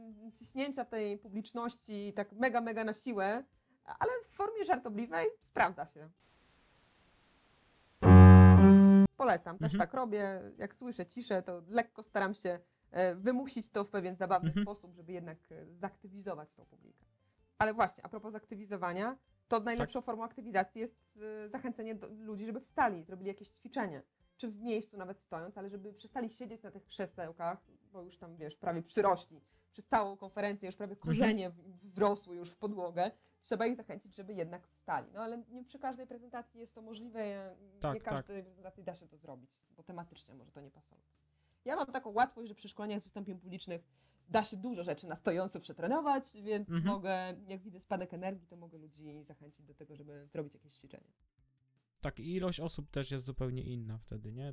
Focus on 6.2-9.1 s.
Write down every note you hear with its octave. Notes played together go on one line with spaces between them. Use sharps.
F#2
G3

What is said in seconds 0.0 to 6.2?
ciśnięcia tej publiczności tak mega, mega na siłę, ale w formie żartobliwej sprawdza się.